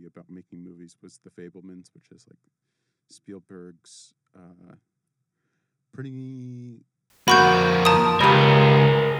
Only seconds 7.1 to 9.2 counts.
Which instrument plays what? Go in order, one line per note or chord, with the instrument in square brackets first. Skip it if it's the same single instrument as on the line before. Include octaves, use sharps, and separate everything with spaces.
[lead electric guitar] F2 A#3 [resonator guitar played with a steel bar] F#4 [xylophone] B5 C#6 G6
[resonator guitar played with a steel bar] F3 A#4 [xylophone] A5 D#6
[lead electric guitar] C#2 [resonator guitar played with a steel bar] G3 G4 [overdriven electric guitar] G#4 A#4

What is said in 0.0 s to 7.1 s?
about making movies was the fabelmans which is like spielberg's uh pretty